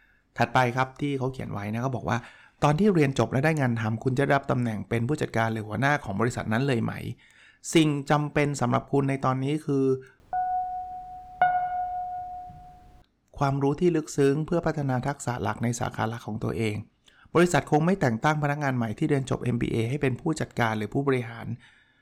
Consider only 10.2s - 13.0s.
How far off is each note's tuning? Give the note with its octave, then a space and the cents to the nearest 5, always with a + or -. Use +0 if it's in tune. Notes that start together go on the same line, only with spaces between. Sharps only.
F#5 -15
F#5 -35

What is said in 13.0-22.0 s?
ความรู้ที่ลึกซึ้ง เพื่อพัฒนาทักษะหลักในสาขาหลักของตัวเอง บริษัทคงไม่แต่งตั้งพนักงานใหม่ที่เรียนจบ MBA ให้เป็นผู้จัดการหรือผู้บริหาร